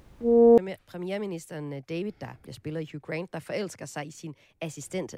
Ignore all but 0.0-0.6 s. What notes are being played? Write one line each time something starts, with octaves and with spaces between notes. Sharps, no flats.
A#3